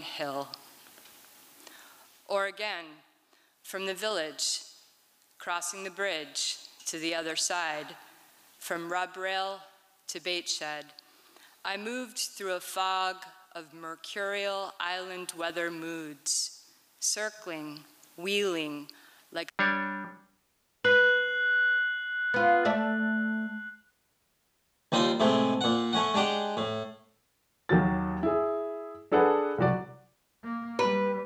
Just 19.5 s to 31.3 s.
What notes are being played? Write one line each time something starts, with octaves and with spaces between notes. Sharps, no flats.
G3 D4 C#5
B4 F#6 C7 F#7
B3 F4
A3 D5 E5
D#2 G3 D#4 F4 C6
A2 C3 G#3 A3
A#2 F#5
A3 C#4 F#5
G#3 D4 G4 F#5
A2
D#2 D#3 F#3 F#4 A6
E4 G#4
D4 G#4 A4 B4 F#5
C2 F#3 F#4 D5
A#3
G3 B4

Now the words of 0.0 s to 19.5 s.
hill. Or again, from the village, crossing the bridge to the other side, from rub rail to bait shed, I moved through a fog of mercurial island weather moods, circling, wheeling like